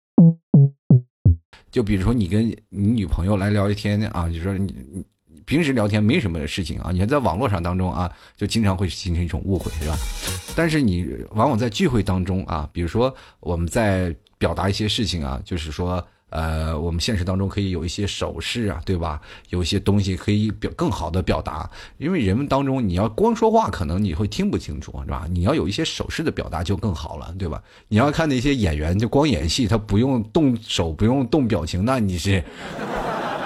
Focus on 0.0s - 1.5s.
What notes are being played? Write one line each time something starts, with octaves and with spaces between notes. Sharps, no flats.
E3
C#3
B2
E2